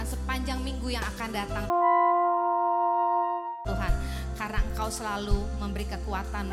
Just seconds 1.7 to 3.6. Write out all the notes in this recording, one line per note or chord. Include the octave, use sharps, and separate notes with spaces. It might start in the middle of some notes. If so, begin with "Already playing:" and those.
Already playing: F4
B5
A#5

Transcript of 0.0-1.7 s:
sepanjang minggu yang akan datang